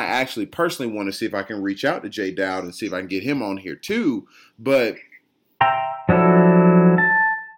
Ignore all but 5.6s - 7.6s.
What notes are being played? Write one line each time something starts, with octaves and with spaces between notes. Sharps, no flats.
E5 G5 A#5 C6
F3 F#3 D4 E4 A4
A5